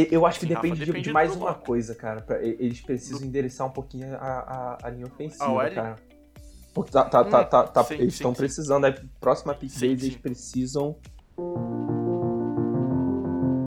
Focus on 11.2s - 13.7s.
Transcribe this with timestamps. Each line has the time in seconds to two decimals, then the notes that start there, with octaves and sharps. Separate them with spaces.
11.38 F3
11.55 A#2
11.71 D4
11.88 A#2
12.06 F3
12.22 A#2
12.39 D4
12.57 A#2
12.74 C3
12.91 F2
13.07 G3
13.25 F2
13.42 C3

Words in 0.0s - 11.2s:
Eu acho que Assim, Rafa, depende, de- depende de, do mais uma coisa, cara. pra- eles precisam endereçar um pouquinho a, a, a linha ofensiva, A cara. Porque tá, tá, tá, Hum, tá, tá- sim, eles estão precisando. Aí, próxima pick eles precisam